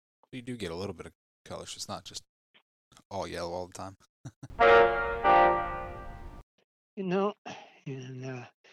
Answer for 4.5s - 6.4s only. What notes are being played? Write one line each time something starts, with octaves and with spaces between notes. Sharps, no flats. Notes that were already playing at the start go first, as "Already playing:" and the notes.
A#2 F#3 A#3
F3 A#3 D4 G4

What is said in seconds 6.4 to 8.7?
You know, and uh,